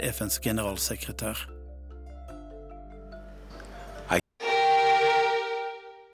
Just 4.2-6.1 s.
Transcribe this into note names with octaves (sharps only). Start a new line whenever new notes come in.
G4 A#4